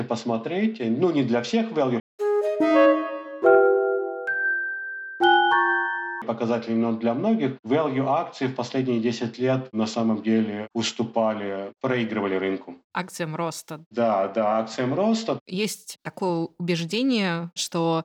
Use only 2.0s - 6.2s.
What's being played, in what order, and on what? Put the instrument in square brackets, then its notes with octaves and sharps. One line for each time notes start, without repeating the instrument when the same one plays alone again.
[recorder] G#4
D#5
[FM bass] D#4 [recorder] E5
[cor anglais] C#5
[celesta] F4 G4 B4 E5 G5 F6
G6
F4 G5 G#5 F#6 G7
A#5 C#6 G6 A6